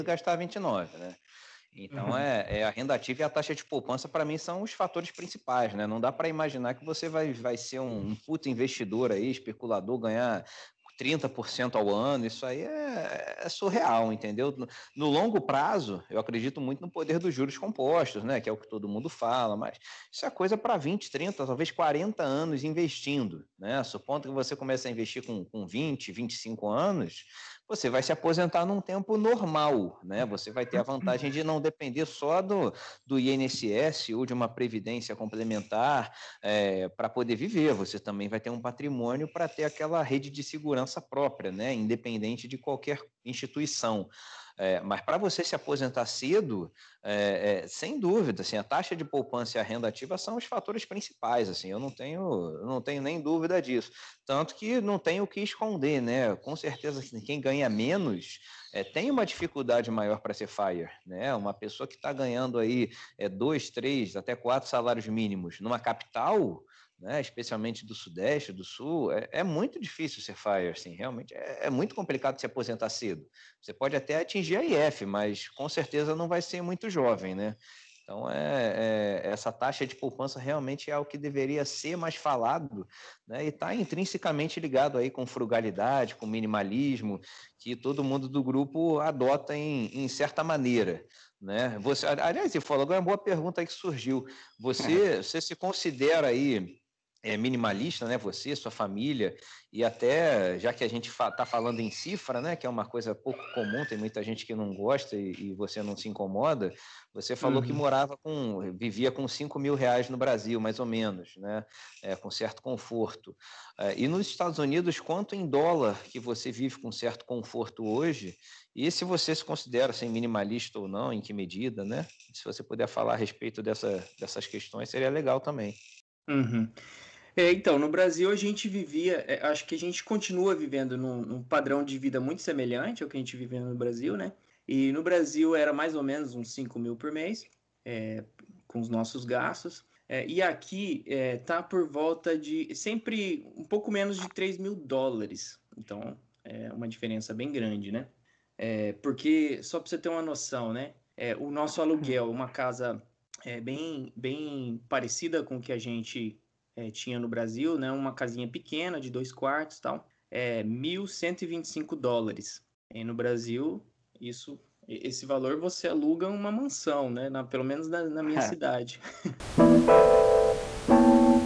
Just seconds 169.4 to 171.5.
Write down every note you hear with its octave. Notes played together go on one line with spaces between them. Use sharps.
E3 A#3 B3 E4 D5
A4 B4 C5 D5 E5 G5
A#3 B3 E4 C#5 G5 A5